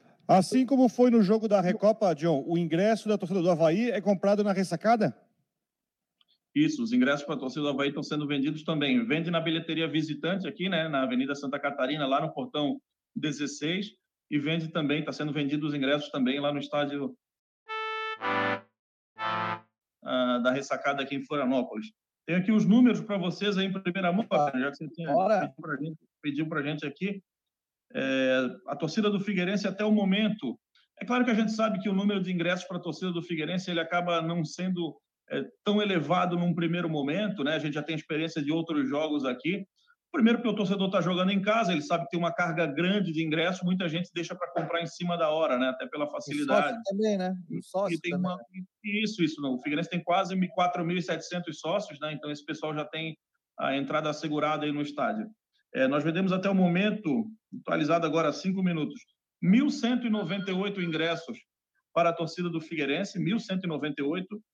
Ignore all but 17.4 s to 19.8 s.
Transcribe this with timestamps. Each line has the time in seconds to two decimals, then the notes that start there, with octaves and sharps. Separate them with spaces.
17.68 A4
18.18 A2 G3 B3 D4
19.18 A2 F3 A3 A4